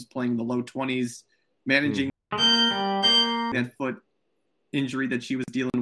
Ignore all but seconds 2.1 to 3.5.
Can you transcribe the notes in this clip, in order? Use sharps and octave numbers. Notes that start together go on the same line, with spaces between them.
G#3
A#3 G6
G3
A#3 G6